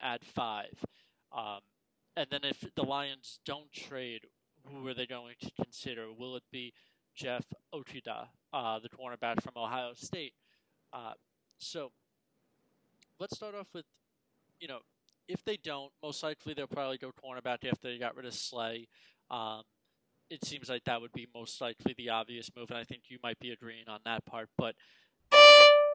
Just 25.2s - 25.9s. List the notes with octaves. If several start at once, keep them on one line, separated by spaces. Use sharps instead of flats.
D5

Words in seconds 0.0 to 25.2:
at five, um, and then if the Lions don't trade, who are they going to consider? Will it be Jeff Okudah, uh, the cornerback from Ohio State? Uh, so let's start off with, you know, if they don't, most likely they'll probably go cornerback after they got rid of Slay. Um, it seems like that would be most likely the obvious move, and I think you might be agreeing on that part. But